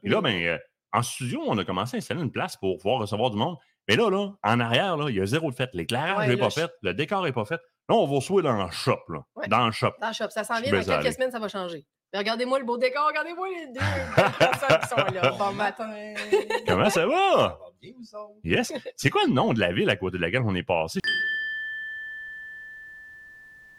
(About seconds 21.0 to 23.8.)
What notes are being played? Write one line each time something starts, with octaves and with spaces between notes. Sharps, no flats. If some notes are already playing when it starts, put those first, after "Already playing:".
A6 G7